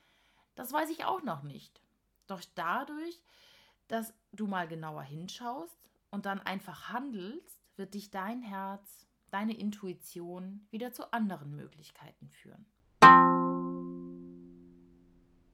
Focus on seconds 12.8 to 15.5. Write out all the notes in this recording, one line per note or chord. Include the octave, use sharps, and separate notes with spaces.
F3 C4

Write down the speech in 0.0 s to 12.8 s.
Das weiß ich auch noch nicht. Doch dadurch, dass du mal genauer hinschaust und dann einfach handelst, wird dich dein Herz, deine Intuition wieder zu anderen Möglichkeiten führen.